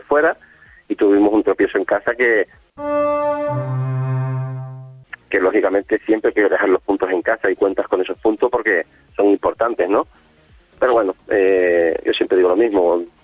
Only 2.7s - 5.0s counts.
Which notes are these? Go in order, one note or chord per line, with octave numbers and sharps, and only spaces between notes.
D4
C3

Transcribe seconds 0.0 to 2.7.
fuera y tuvimos un tropiezo en casa que,